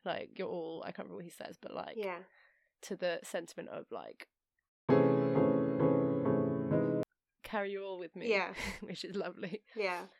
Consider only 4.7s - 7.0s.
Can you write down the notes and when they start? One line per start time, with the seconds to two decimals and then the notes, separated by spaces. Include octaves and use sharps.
4.89 C3 E3 A3 C#4 G#4
5.35 C3 E3 A3 C#4 G#4
5.79 C3 E3 A3 C#4 G#4
6.25 C3 E3 A3 C#4 G#4
6.71 C3 E3 G#3 D#4